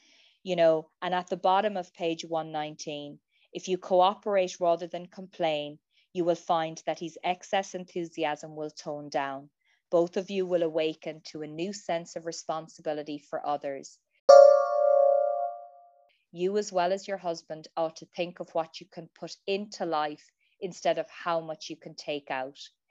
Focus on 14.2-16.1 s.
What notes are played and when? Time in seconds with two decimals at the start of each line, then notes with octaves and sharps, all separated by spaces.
14.29 C#5 D5 F5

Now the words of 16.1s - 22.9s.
You, as well as your husband, ought to think of what you can put into life instead of how much you can take out.